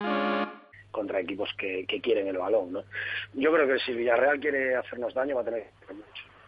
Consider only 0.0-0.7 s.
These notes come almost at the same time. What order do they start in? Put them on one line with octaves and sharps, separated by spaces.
G#3 F4 D4 C#4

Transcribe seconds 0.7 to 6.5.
contra equipos que, quieren el balón, ¿no? Yo creo que si Villarreal quiere hacernos daño va a tener que mucho,